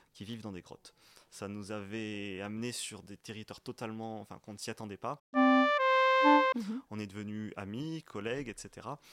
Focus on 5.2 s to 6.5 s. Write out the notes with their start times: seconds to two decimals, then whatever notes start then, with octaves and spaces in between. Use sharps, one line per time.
5.36 C4 D5
5.79 C5
6.24 D4